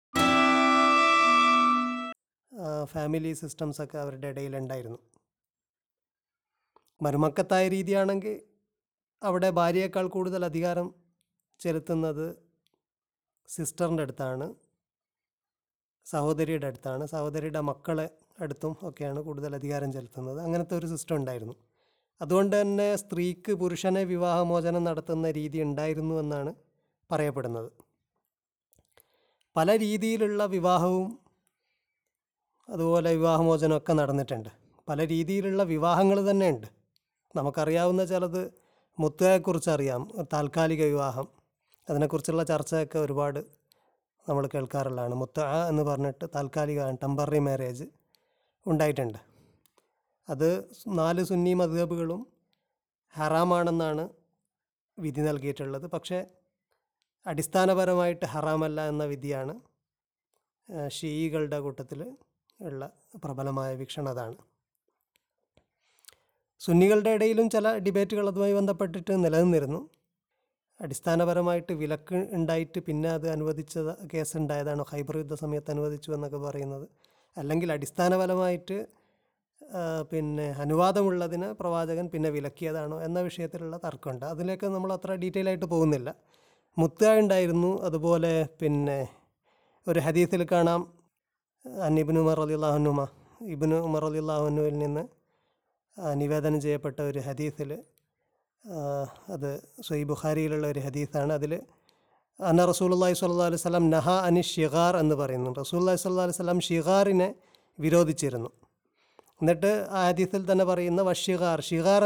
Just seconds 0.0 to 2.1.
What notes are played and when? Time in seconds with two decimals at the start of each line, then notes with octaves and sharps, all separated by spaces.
0.16 C4 D4 E4 E5 D6
1.21 B3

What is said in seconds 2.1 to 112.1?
ഫാമിലി സിസ്റ്റംസൊക്കെ അവരുടെ ഇടയിലുണ്ടായിരുന്നു മരുമക്കത്തായ രീതിയാണെങ്കിൽ അവിടെ ഭാര്യയേക്കാൾ കൂടുതൽ അധികാരം ചെലുത്തുന്നത് സിസ്റ്ററിന്റെ അടുത്താണ് സഹോദരിയുടെ അടുത്താണ് സഹോദരിയുടെ മക്കളെ അടുത്തും ഒക്കെയാണ് കൂടുതൽ അധികാരം ചെലുത്തുന്നത്. അങ്ങനത്തെ ഒരു സിസ്റ്റം ഉണ്ടായിരുന്നു. അതുകൊണ്ട് തന്നെ സ്ത്രീക്ക് പുരുഷനെ വിവാഹമോചനം നടത്തുന്ന രീതി ഉണ്ടായിരുന്നു എന്നാണ് പറയപ്പെടുന്നത്. പല രീതിയിലുള്ള വിവാഹവും അതുപോലെ വിവാഹമോചനമൊക്കെ നടന്നിട്ടുണ്ട്. പല രീതിയിലുള്ള വിവാഹങ്ങൾ തന്നെ ഉണ്ട് നമുക്കറിയാവുന്ന ചിലത് മുത്തയെക്കുറിച്ച് അറിയാം താൽക്കാലിക വിവാഹം. അതിനെക്കുറിച്ചുള്ള ചർച്ചയൊക്കെ ഒരുപാട് നമ്മൾ കേൾക്കാറുള്ളതാണ്. മുത്ത എന്ന് പറഞ്ഞിട്ട് താൽക്കാലിക ടെമ്പററി മാരേജ് ഉണ്ടായിട്ടുണ്ട്. അത് നാല് സുന്നി മധുഹബുകളും ഹറാമാണെന്നാണ് വിധി നൽകിയിട്ടുള്ളത്. പക്ഷേ അടിസ്ഥാനപരമായിട്ട് ഹറാമല്ല എന്ന വിധിയാണ് ഷീകളുടെ കൂട്ടത്തിൽ ഉള്ള പ്രബലമായ വീക്ഷണം അതാണ്. സുന്നികളുടെ ഇടയിലും ചില ഡിബേറ്റുകൾ അതുമായി ബന്ധപ്പെട്ടിട്ട് നിലനിന്നിരുന്നു. അടിസ്ഥാനപരമായിട്ട് വിലക്ക് ഉണ്ടായിട്ട് പിന്നെ അത് അനുവദിച്ച കേസ് ഉണ്ടായതാണോ? ഹൈബർ യുദ്ധ സമയത്ത് അനുവദിച്ചു എന്നൊക്കെ പറയുന്നത്. അല്ലെങ്കിൽ അടിസ്ഥാനപരമായിട്ട് പിന്നെ അനുവാദമുള്ളതിന് പ്രവാചകൻ പിന്നെ വിലക്കിയതാണോ എന്ന വിഷയത്തിലുള്ള തർക്കമുണ്ട്. അതിലേക്ക് നമ്മൾ അത്ര ഡീറ്റെയിൽ ആയിട്ട് പോകുന്നില്ല. മുത്ത ഉണ്ടായിരുന്നു. അതുപോലെ പിന്നെ ഒരു ഹദീസിൽ കാണാം. അന്നിബിന് ഉമർ അലി അള്ളാഹുനുമ ഇബിന് ഉമർ അലി അള്ളാഹുനുവിൽ നിന്ന് നിവേദനം ചെയ്യപ്പെട്ട ഒരു ഹദീസിൽ അത് സൊയ് ബുഖാരിയിലുള്ള ഒരു ഹദീസാണ്. അതിൽ അന്ന റസൂലുള്ളാഹി സ്വല്ലല്ലാഹു അലൈഹി വസല്ലം നഹ അനി ഷിഗാർ എന്ന് പറയുന്നു റസൂലുള്ളാഹി സ്വല്ലല്ലാഹു അലൈഹി വസല്ലം ഷിഗാറിനെ വിരോധിച്ചിരുന്നു. എന്നിട്ട് ആ ഹദീസിൽ തന്നെ പറയുന്ന വഷിഗാർ ഷിഗാർ